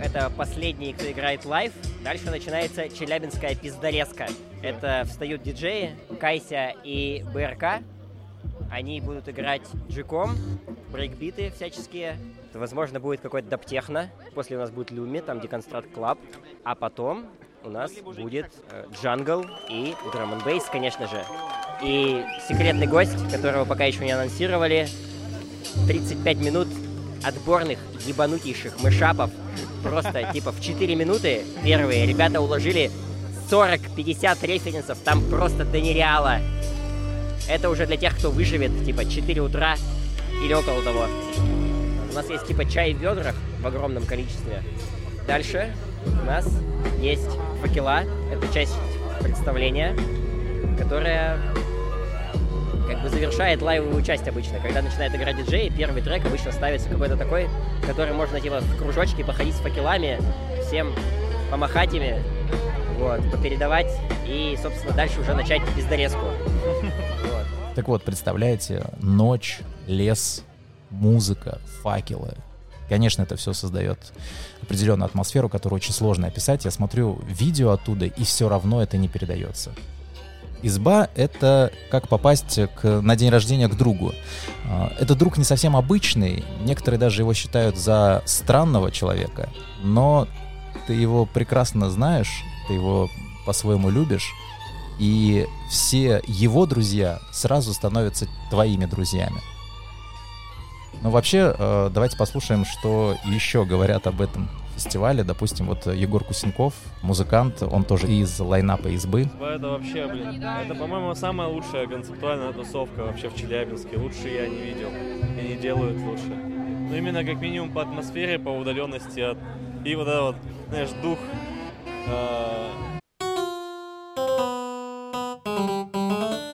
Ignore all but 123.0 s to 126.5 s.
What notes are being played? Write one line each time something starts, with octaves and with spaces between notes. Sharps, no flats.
F#4
F4
C4
C4
B3
B3
G#3
G3
G3
G3
G#3
A3
D4